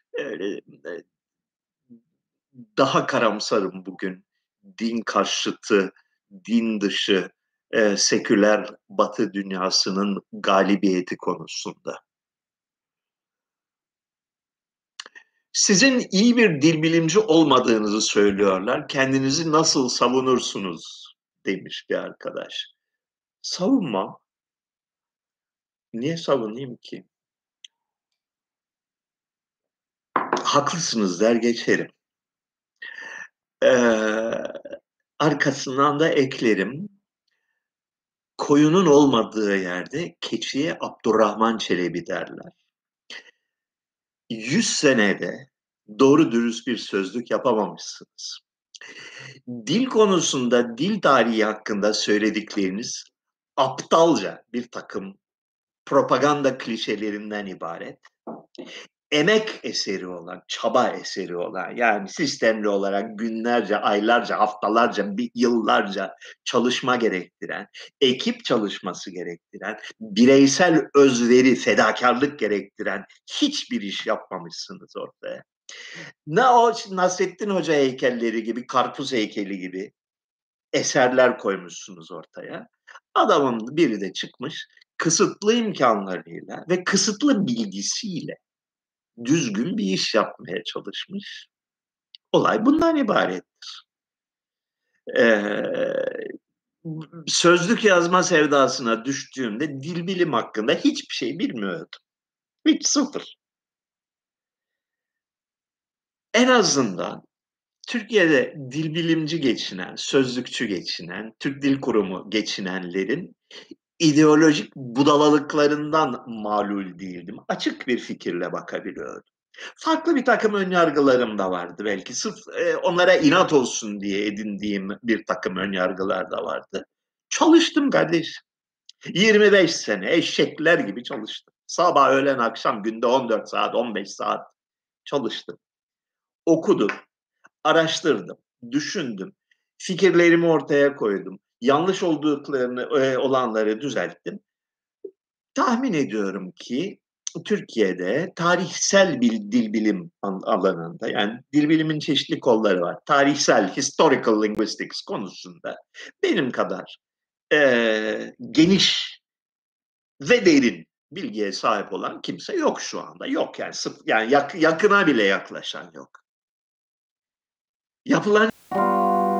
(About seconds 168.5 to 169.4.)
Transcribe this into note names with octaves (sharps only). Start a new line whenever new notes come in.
G3 B3 F4 F#4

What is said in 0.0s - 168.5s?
e, daha karamsarım bugün din karşıtı, din dışı, e, seküler batı dünyasının galibiyeti konusunda. Sizin iyi bir dil bilimci olmadığınızı söylüyorlar. Kendinizi nasıl savunursunuz demiş bir arkadaş. Savunma. Niye savunayım ki? Haklısınız der geçerim. Ee, arkasından da eklerim. Koyunun olmadığı yerde keçiye Abdurrahman Çelebi derler. 100 senede doğru dürüst bir sözlük yapamamışsınız. Dil konusunda dil tarihi hakkında söyledikleriniz aptalca bir takım propaganda klişelerinden ibaret. Emek eseri olan, çaba eseri olan yani sistemli olarak günlerce, aylarca, haftalarca, bir yıllarca çalışma gerektiren, ekip çalışması gerektiren, bireysel özveri, fedakarlık gerektiren hiçbir iş yapmamışsınız ortaya. Ne o Nasrettin Hoca heykelleri gibi, karpuz heykeli gibi eserler koymuşsunuz ortaya. Adamın biri de çıkmış kısıtlı imkanlarıyla ve kısıtlı bilgisiyle düzgün bir iş yapmaya çalışmış. Olay bundan ibarettir. Ee, sözlük yazma sevdasına düştüğümde dil bilim hakkında hiçbir şey bilmiyordum. Hiç sıfır. En azından Türkiye'de dil bilimci geçinen, sözlükçü geçinen, Türk Dil Kurumu geçinenlerin ideolojik budalalıklarından malul değildim. Açık bir fikirle bakabiliyordum. Farklı bir takım önyargılarım da vardı belki. Sırf e, onlara inat olsun diye edindiğim bir takım önyargılar da vardı. Çalıştım kardeş. 25 sene eşekler gibi çalıştım. Sabah, öğlen, akşam günde 14 saat, 15 saat çalıştım. Okudum, araştırdım, düşündüm, fikirlerimi ortaya koydum yanlış olduklarını e, olanları düzelttim. Tahmin ediyorum ki Türkiye'de tarihsel bir dil bilim alanında yani dil bilimin çeşitli kolları var. Tarihsel, historical linguistics konusunda benim kadar e, geniş ve derin bilgiye sahip olan kimse yok şu anda. Yok yani sıf, yani yak, yakına bile yaklaşan yok yapılan